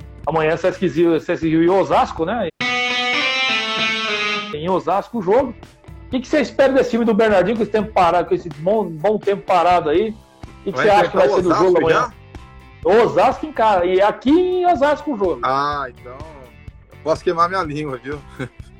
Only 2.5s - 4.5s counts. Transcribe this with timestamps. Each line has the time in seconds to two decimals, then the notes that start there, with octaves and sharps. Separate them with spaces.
2.61 B3
2.90 B3
3.13 D4
3.21 C4
3.49 A3
3.79 A3
4.08 G#3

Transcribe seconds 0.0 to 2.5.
Amanhã Sesc Rio, Sesc Rio e Osasco, né?